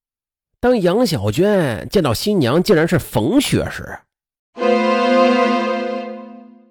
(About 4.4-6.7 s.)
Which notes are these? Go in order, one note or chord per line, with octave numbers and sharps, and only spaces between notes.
A3 B3 F4 C5